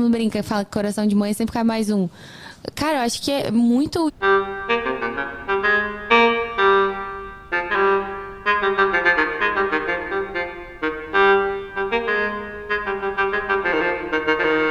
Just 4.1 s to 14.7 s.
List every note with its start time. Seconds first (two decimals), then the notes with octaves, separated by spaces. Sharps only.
4.22 G3
4.69 A#3
4.85 C3
5.01 A#2
5.17 C#3
5.48 G3
5.63 G#3
6.11 A#3
6.58 G3
7.52 F3
7.70 G#3
7.75 G3
8.46 G#3
8.62 G3
8.78 G3
8.93 F3
9.05 F3
9.17 D#3
9.41 G#3
9.56 G3
9.72 D#3
9.87 F3
10.11 G3
10.35 F3
10.82 D#3
11.14 G3
11.76 G3
11.92 A#3
12.07 G#3
12.70 G#3
12.86 G3
13.02 G3
13.18 G3
13.33 G#3
13.49 G3
13.65 F3
13.73 D#3
13.81 F3
14.12 D#3
14.27 D#3
14.39 F3
14.44 D#3